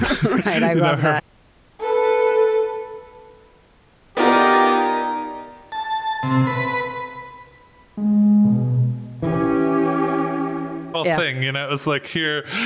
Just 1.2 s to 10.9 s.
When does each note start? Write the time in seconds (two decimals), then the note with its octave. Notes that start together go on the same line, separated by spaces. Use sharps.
1.80 A4 B4
4.17 B3 D#4 F4 G4 A#4 D5
5.72 A5
6.23 C3
6.47 B4
7.97 G#3
8.45 B2
9.22 E3 C#4 G4